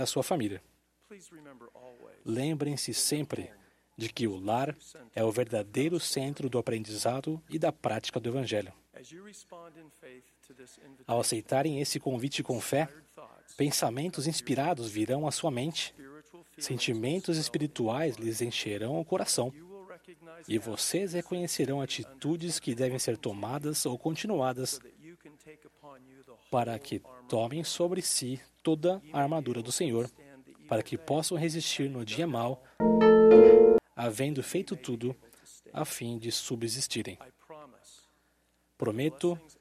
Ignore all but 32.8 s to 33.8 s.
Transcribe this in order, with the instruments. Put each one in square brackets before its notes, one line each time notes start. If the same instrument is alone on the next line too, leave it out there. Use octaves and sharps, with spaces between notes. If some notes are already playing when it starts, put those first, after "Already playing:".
Already playing: [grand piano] F3 A3 D#4 [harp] A#4
[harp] A4
[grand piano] A#3 D#4 F#4 A#4 C#5 [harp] F4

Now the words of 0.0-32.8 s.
a sua família. Lembrem-se sempre de que o lar é o verdadeiro centro do aprendizado e da prática do Evangelho. Ao aceitarem esse convite com fé, pensamentos inspirados virão à sua mente, sentimentos espirituais lhes encherão o coração, e vocês reconhecerão atitudes que devem ser tomadas ou continuadas para que tomem sobre si toda a armadura do Senhor, para que possam resistir no dia mau